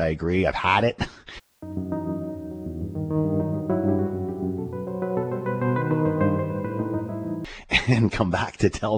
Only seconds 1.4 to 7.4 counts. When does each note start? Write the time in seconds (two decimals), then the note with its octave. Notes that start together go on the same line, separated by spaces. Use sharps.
1.62 F#2 D#4
1.77 F#2
1.92 E3 D#4
2.07 F#2
2.22 F#3
2.36 E2
2.51 F#3
2.66 E2
2.81 G2
2.95 D#3
3.10 D#3
3.25 G2
3.40 F#3 D#4
3.54 G2
3.69 F#3 E4
3.84 G2 G4
3.99 F#2 F#4
4.14 F#2
4.29 F#2 G4
4.43 F#2
4.58 B2 A4
4.73 F#3 B4
4.87 F#3 C5
5.02 F#3 B4
5.17 B2 A4
5.32 G3 C5
5.46 B2 B4
5.61 B2 C5
5.76 D#3 B4
5.91 D#3 B4
6.06 G2 C5
6.21 G2 C5
6.35 G3 C5
6.50 A2 B4
6.65 A2 B4
6.79 A2 D#4
6.94 F#2 D#4
7.09 G3 E4
7.24 E3 D#4